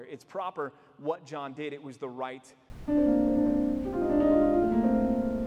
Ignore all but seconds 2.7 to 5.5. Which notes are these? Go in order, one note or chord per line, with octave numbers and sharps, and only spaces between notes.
D4
C4
A#3
C4
D4
C4
G4
F4
D#4
D4
D#4
F4
F4
F4
A3
A#3
C4
A#3